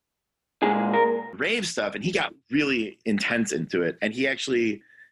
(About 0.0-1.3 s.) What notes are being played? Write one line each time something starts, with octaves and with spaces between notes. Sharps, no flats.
A#2 G#3 G#4
A#4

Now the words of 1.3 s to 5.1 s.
rave stuff and he got really intense into it and he actually